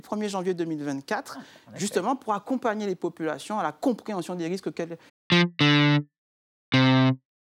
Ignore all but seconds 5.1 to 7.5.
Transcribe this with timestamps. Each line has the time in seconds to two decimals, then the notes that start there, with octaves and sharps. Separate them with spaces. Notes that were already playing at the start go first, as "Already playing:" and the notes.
5.32 F3
5.61 D3
6.74 C3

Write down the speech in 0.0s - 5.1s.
1er janvier 2024, ah, justement pour accompagner les populations à la compréhension des risques auxquels